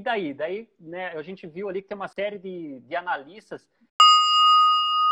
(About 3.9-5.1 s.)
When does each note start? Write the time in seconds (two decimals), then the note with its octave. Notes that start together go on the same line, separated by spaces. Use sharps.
4.00 D#6